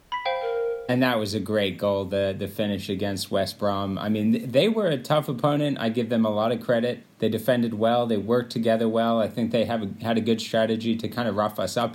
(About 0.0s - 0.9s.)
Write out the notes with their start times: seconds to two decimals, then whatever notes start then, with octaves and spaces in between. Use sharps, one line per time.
0.12 B5 B6
0.25 C5 F5 G5
0.42 A#4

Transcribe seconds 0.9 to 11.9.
And that was a great goal, the the finish against West Brom. I mean, they were a tough opponent. I give them a lot of credit. They defended well. They worked together well. I think they have a, had a good strategy to kind of rough us up